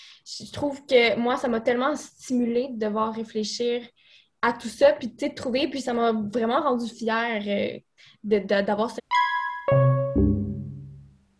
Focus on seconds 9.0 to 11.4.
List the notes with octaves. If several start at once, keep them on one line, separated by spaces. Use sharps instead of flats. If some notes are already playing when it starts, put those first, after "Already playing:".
B5 C6 G#6
C3 C#5
C#2 G2